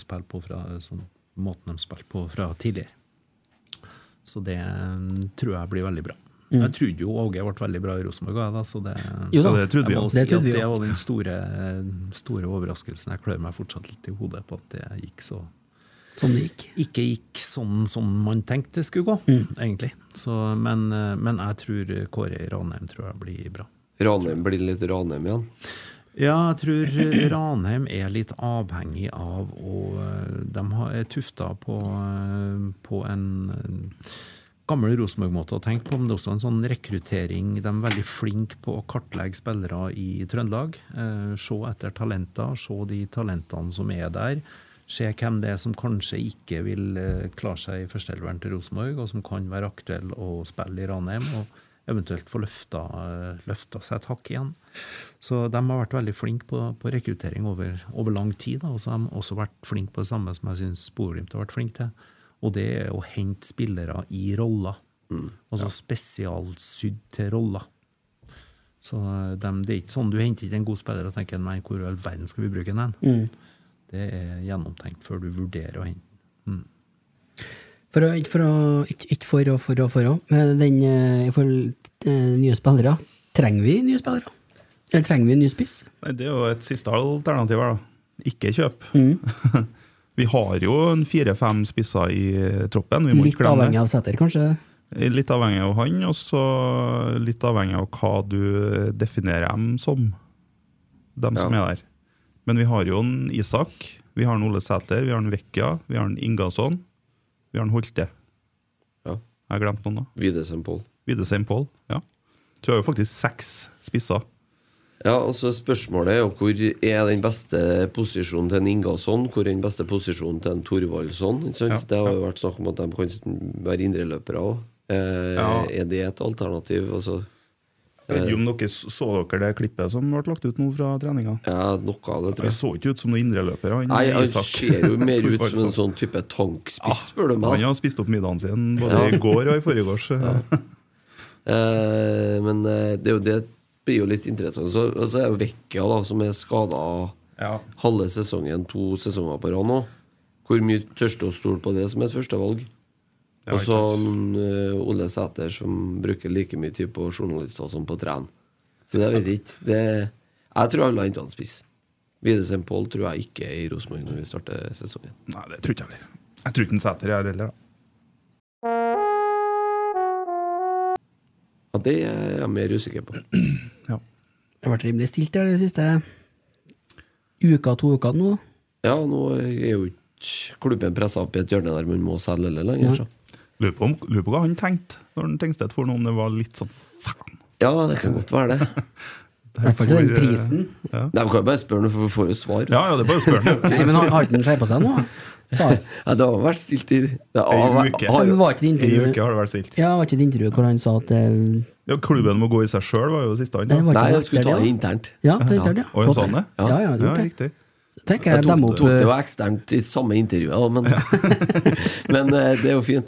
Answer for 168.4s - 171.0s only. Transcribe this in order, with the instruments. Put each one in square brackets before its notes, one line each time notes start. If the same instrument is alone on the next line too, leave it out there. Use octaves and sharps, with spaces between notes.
[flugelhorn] A#3
G#4
F#4
F4
F#4